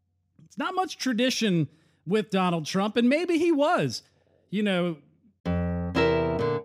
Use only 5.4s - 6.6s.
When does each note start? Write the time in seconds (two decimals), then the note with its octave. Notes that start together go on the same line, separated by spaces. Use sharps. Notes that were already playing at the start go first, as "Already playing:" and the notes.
5.46 F2
5.95 E2 C3 E4 A#4 E5
6.39 A#2 D3